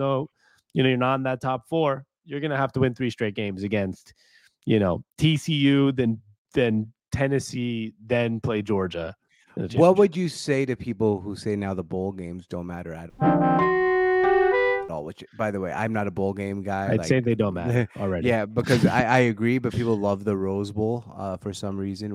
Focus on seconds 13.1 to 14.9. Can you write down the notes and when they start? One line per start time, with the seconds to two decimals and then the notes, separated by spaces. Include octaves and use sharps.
13.21 D#3 F3 C4 D4
13.38 C4
13.59 F#4 C6
14.24 G4
14.52 B4